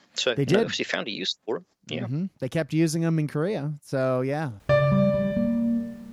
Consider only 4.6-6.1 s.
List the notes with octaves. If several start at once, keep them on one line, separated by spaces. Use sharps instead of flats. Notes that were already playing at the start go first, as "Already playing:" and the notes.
C#3 D5
G3
G3
A#3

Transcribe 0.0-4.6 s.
So they did. Obviously, found a use for them. Yeah, mm-hmm. they kept using them in Korea. So yeah.